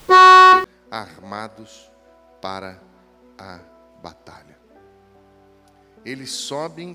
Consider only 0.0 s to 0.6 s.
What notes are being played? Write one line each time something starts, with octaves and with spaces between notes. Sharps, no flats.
F#4